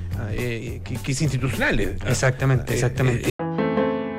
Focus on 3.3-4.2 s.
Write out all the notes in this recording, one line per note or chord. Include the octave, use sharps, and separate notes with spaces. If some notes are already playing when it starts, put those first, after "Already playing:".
E3
A3 C4
A3 C4